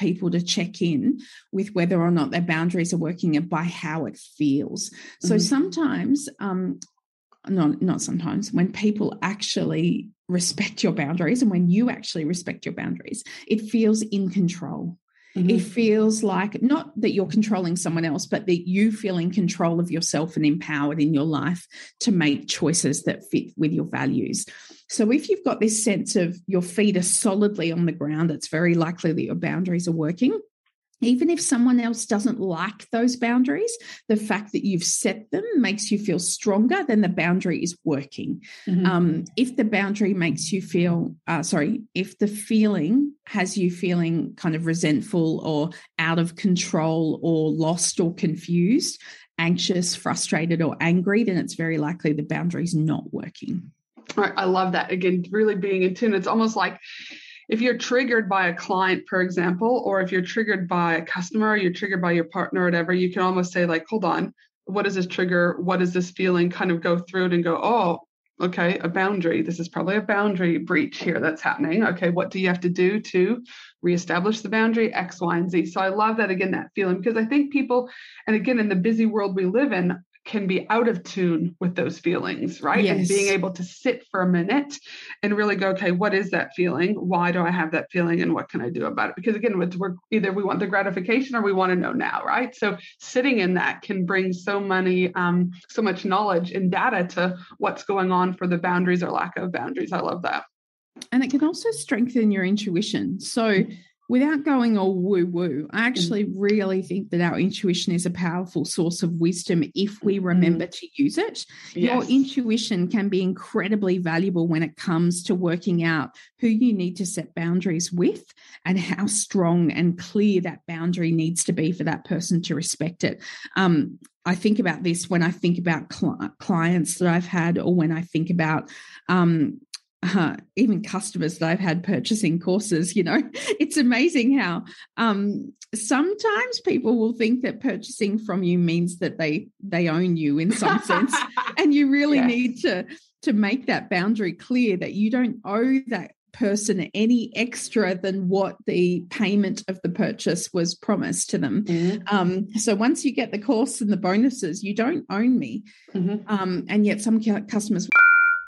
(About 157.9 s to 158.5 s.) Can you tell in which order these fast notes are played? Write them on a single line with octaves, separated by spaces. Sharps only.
D7 F6 F#6